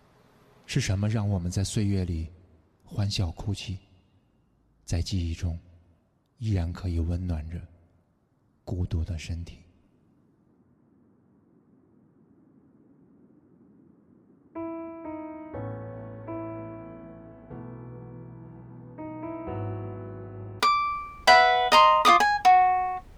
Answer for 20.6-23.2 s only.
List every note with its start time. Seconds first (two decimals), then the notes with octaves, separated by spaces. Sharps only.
20.63 D6
21.27 B4 E5 F#5
21.72 D#5 A#5 C6
22.05 F4 D#5 D6 D#6
22.20 G#5
22.45 F#4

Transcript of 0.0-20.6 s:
是什么让我们在岁月里欢笑哭泣？在记忆中，依然可以温暖着孤独的身体。